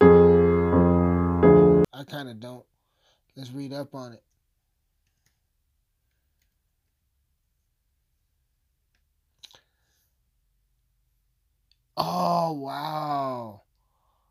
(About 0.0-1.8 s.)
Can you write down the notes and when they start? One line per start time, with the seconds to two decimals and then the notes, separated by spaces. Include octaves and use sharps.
0.01 F2 F3 G#4
0.72 F2 F3
1.43 D2 D3 F3 G#4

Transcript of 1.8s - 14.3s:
I kind of don't. Let's read up on it. Oh, wow.